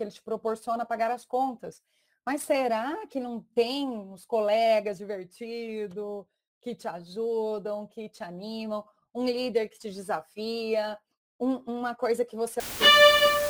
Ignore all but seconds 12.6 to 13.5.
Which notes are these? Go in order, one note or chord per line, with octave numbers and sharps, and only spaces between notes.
D5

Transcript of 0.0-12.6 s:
ele te proporciona pagar as contas. Mas será que não tem os colegas divertidos, que te ajudam, que te animam, um líder que te desafia, um, uma coisa que você